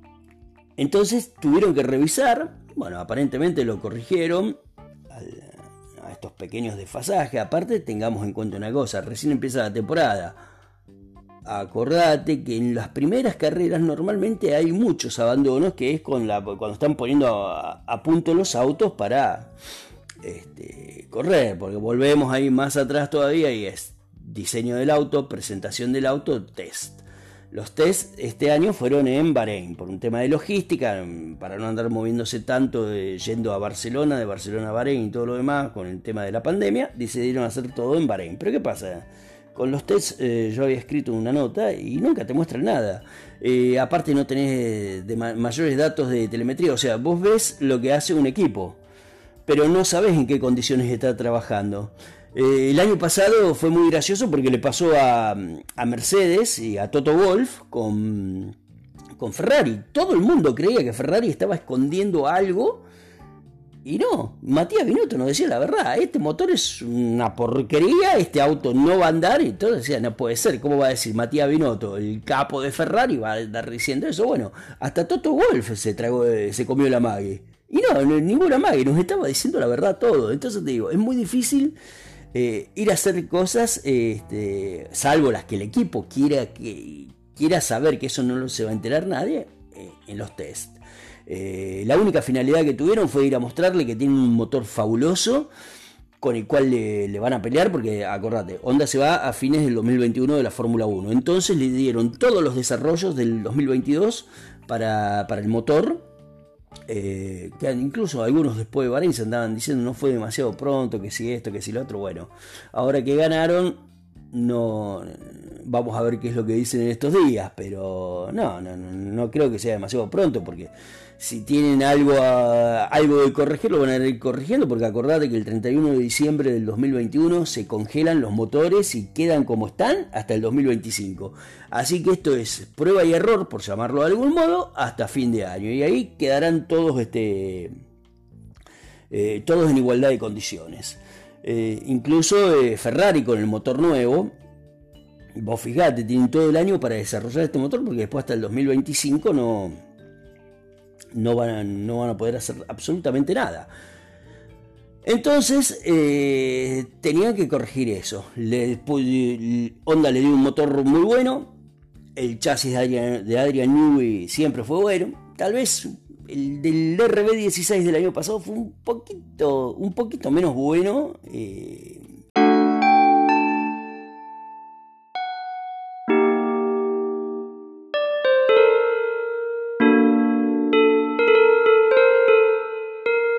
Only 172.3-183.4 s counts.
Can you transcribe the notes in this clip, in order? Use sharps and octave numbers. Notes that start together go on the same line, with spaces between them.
A3 D4 F#4 A4 F#5
G5
A5
F#5
A#3 D#4 G4
D5
C5
A4
A#4
A#3 D4 F#4 A4
A4
A#4
A4
A#4
A4
C5
A#4
A4
A#4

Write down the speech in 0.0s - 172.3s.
entonces tuvieron que revisar, bueno, aparentemente lo corrigieron estos pequeños desfasajes. Aparte, tengamos en cuenta una cosa, recién empieza la temporada. Acordate que en las primeras carreras normalmente hay muchos abandonos, que es con la, cuando están poniendo a, punto los autos para este, correr, porque volvemos ahí más atrás todavía y es diseño del auto, presentación del auto, test. Los test este año fueron en Bahrein, por un tema de logística, para no andar moviéndose tanto yendo a Barcelona, de Barcelona a Bahrein y todo lo demás, con el tema de la pandemia, decidieron hacer todo en Bahrein. Pero ¿qué pasa? Con los tests eh, yo había escrito una nota y nunca te muestran nada. Eh, aparte no tenés de mayores datos de telemetría, o sea, vos ves lo que hace un equipo, pero no sabes en qué condiciones está trabajando. Eh, el año pasado fue muy gracioso porque le pasó a, Mercedes y a Toto Wolf con, con Ferrari. Todo el mundo creía que Ferrari estaba escondiendo algo y no, Matías Binotto nos decía la verdad, este motor es una porquería, este auto no va a andar, y todo decía, no puede ser, ¿cómo va a decir Matías Binotto, el capo de Ferrari, va a andar diciendo eso? Bueno, hasta Toto Wolf se tragó, se comió la Maggie. Y no, ninguna Maggie, nos estaba diciendo la verdad todo. Entonces te digo, es muy difícil eh, ir a hacer cosas, este, salvo las que el equipo quiera, que, quiera saber que eso no se va a enterar nadie, eh, en los test. Eh, la única finalidad que tuvieron fue ir a mostrarle que tiene un motor fabuloso con el cual le, van a pelear, porque acordate, Honda se va a fines del 2021 de la Fórmula 1. Entonces le dieron todos los desarrollos del 2022 para, el motor. Eh, que incluso algunos después de se andaban diciendo no fue demasiado pronto, que si esto, que si lo otro. Bueno, ahora que ganaron, no vamos a ver qué es lo que dicen en estos días, pero no, no, no creo que sea demasiado pronto, porque si tienen algo, algo de corregir, lo van a ir corrigiendo, porque acordate que el 31 de diciembre del 2021 se congelan los motores y quedan como están hasta el 2025. Así que esto es prueba y error, por llamarlo de algún modo, hasta fin de año. Y ahí quedarán todos, este, eh, todos en igualdad de condiciones. Eh, incluso eh, Ferrari con el motor nuevo, vos fijate, tienen todo el año para desarrollar este motor porque después hasta el 2025 no, no, van, a, no van a poder hacer absolutamente nada. Entonces eh, tenían que corregir eso. Le, Honda le dio un motor muy bueno. El chasis de Adrian, de Newey siempre fue bueno. Tal vez el del RB16 del año pasado fue un poquito, un poquito menos bueno eh,